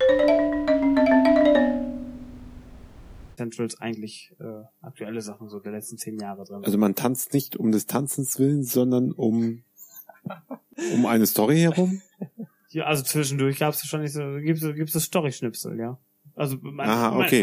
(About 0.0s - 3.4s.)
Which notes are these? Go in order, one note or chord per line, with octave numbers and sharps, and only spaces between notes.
C5
D4 C#5
D5
D4 E5
D4
D4
C#4 D#5
C#4
C4 D#5
E5
C4
D4 E5
D#5
D4 D5
B3 C#5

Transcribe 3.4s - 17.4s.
Centrals eigentlich äh, aktuelle Sachen so der letzten zehn Jahre drin. Also man tanzt nicht um des Tanzens willen, sondern um, um eine Story herum. Ja, also zwischendurch gab's schon nicht so, gibt's, gibt's das Story-Schnipsel, ja. Also man, Aha, okay.